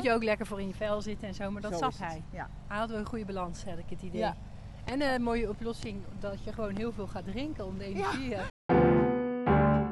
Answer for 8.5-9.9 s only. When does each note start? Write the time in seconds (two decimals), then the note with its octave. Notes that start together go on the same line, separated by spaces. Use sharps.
8.69 D2 C3 F3 B3
9.47 D2 D3 G3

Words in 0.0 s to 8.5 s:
je ook lekker voor in je vel zitten en zo, maar dat Zo zat hij. Ja. Hij had wel een goede balans, had ik het idee. Ja. En een mooie oplossing dat je gewoon heel veel gaat drinken om de energie. Ja.